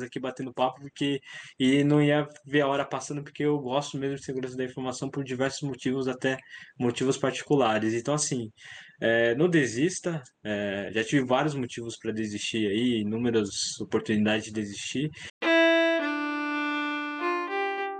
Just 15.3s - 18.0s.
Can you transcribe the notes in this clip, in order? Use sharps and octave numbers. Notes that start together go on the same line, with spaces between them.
E4
D4
F4
G4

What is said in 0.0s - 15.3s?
aqui batendo papo, porque e não ia ver a hora passando, porque eu gosto mesmo de segurança da informação por diversos motivos, até motivos particulares. Então, assim, é, não desista, é, já tive vários motivos para desistir aí, inúmeras oportunidades de desistir,